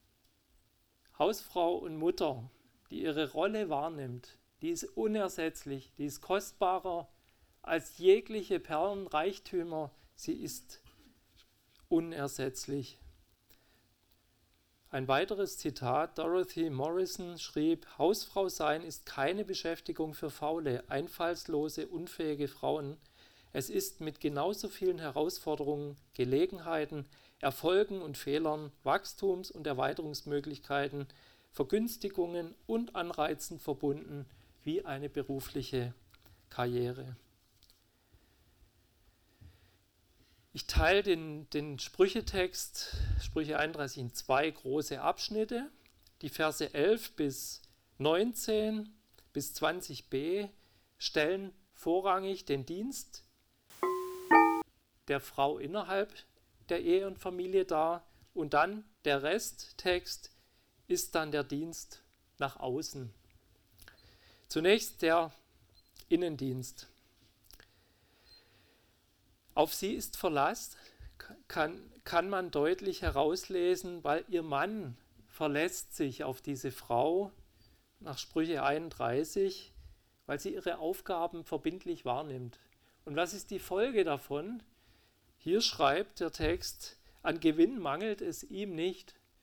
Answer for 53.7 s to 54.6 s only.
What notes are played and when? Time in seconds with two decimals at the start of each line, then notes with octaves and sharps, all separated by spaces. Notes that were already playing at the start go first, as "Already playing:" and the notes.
53.83 F#4
54.31 E4 A4 G#5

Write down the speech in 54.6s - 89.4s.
der Frau innerhalb der Ehe und Familie dar und dann der Resttext ist dann der Dienst nach außen. Zunächst der Innendienst. Auf sie ist Verlass, kann, kann man deutlich herauslesen, weil ihr Mann verlässt sich auf diese Frau nach Sprüche 31, weil sie ihre Aufgaben verbindlich wahrnimmt. Und was ist die Folge davon? Hier schreibt der Text, an Gewinn mangelt es ihm nicht,